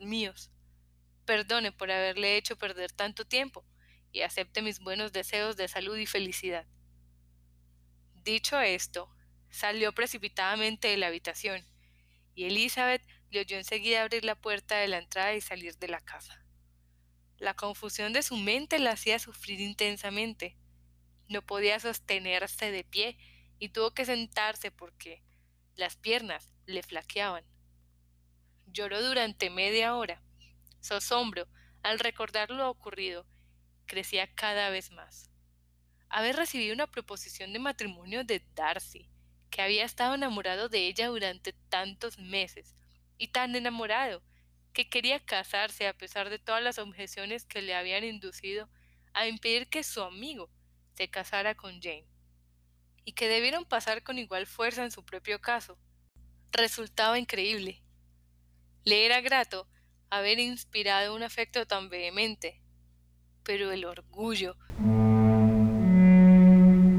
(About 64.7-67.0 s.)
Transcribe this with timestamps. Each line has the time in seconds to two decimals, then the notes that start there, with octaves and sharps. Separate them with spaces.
64.82 A2
65.77 F#3